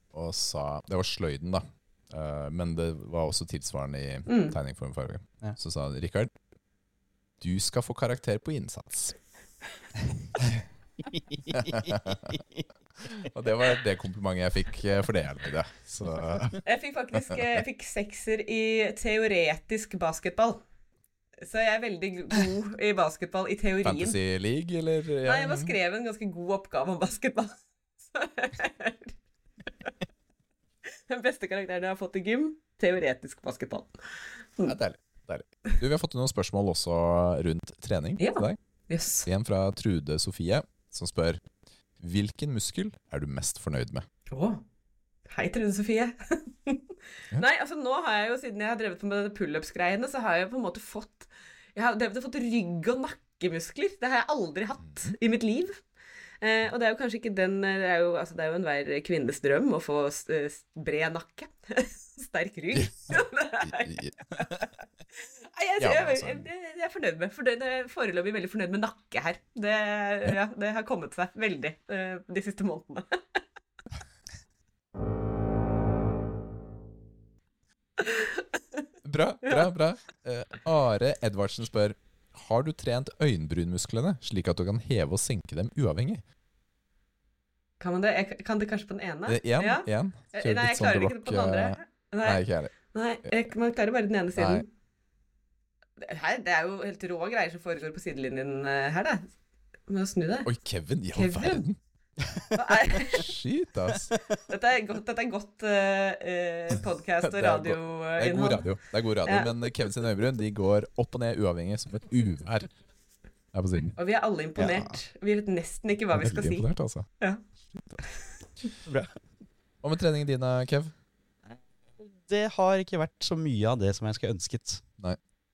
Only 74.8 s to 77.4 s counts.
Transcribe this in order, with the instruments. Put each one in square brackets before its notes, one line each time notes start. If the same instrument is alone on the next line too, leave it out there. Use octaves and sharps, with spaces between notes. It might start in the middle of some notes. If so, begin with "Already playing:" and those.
[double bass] A1 G#2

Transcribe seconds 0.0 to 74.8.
og sa Det var sløyden, da. Eh, men det var også tilsvarende i Mm. tegning, form, farge. Ja. Så sa han Rikard, du skal få karakter på innsats. Og det var det komplimentet jeg fikk eh, for det jeg Jeg fikk faktisk jeg fikk sekser i teoretisk basketball. Så jeg er veldig god i basketball i teorien. Fantasy League, eller? ja. Nei, jeg bare skrev en ganske god oppgave om basketball. Så Den beste karakteren jeg har fått i gym, teoretisk basketball. Det er deilig. deilig. Du, Vi har fått noen spørsmål også rundt trening Ja. til deg. Yes. En fra Trude Sofie, som spør Hvilken muskel er du mest fornøyd med? Oh. Hei, Trude Sofie. Nei, altså nå har jeg jo, siden jeg har drevet med pullups-greiene, så har jeg på en måte fått Jeg har drevet og fått rygg- og nakkemuskler. Det har jeg aldri hatt i mitt liv. Eh, og det er jo kanskje ikke den Det er jo, altså, det er jo enhver kvinnes drøm å få eh, bred nakke. Sterk rygg. Jeg, jeg, jeg, altså. jeg, jeg er fornøyd med fornøyd, jeg er Foreløpig veldig fornøyd med nakke her. Det, ja, det har kommet seg veldig eh, de siste månedene.